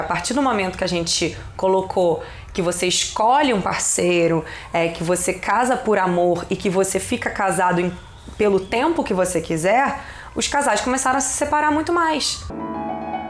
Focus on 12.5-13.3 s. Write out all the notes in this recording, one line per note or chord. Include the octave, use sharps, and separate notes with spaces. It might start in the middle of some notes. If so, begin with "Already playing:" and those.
Already playing: D#2 D#3 A3 C#4 E4
B5
G#5
F#5
G#5
F#5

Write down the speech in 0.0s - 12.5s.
A partir do momento que a gente colocou que você escolhe um parceiro, é, que você casa por amor e que você fica casado em, pelo tempo que você quiser, os casais começaram a se separar muito mais.